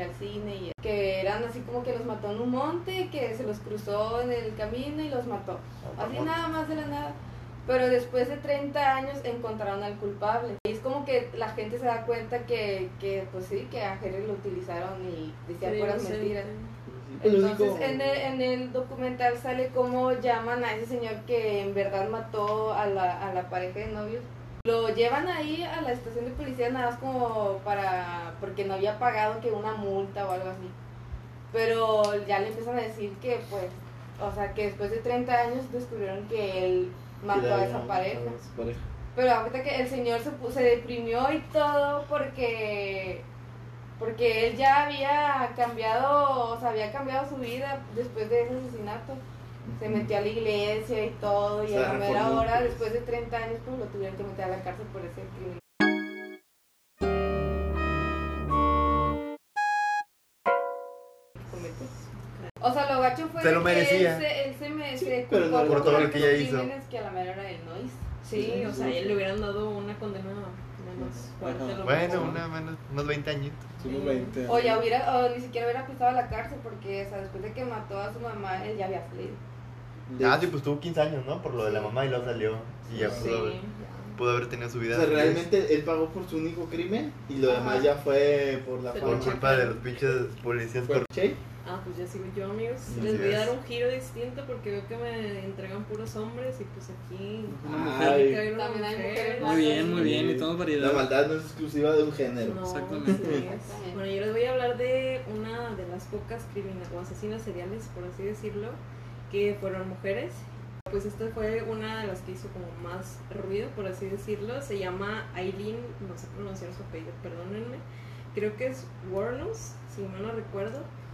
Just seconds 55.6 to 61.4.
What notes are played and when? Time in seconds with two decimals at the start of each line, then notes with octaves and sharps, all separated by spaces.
55.80 G#3 D#4 F#4 G#6 C#7
57.01 D2 F#3 G4 D5 D#5 F5
57.73 E4 D#5
58.50 D4 A#4 C#6
59.57 G#5
60.46 B4 C#5 F5 B5 C6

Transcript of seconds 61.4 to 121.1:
que cometió. O sea, lo gacho fue Se lo que merecía. él se, él se, me, Sí, se pero culpó no por todo lo que ella hizo. crímenes que a la mera hora él no hizo. Sí, o sea, él le hubieran dado una condena menos. fuerte. Ajá. lo Bueno, una, menos, unos 20 añitos. Unos 20 O ya hubiera, o ni siquiera hubiera pisado a la cárcel porque, o sea, después de que mató a su mamá, él ya había salido. Ah, sí, pues tuvo 15 años, ¿no? Por lo de la mamá y luego salió. Y ya Sí. pudo haber, pudo haber tenido su O vida. sea, feliz. realmente él pagó por su único crimen y lo Ajá. demás ya fue por la Por culpa de los pinches policías Por corruptos. Ah, pues ya sigo yo, amigos. Les voy a dar un giro distinto porque veo que me entregan puros hombres y pues aquí. Ay. una También hay mujer. mujeres Muy bien, muy bien. Y tenemos La variedad. maldad no es exclusiva de un género. No. Exactamente. Bueno, yo les voy a hablar de una de las pocas criminales o asesinas seriales, por así decirlo, que fueron mujeres. Pues esta fue una de las que hizo como más ruido, por así decirlo. Se llama Aileen, no sé pronunciar su apellido, perdónenme. Creo que es Warnos, si mal no recuerdo.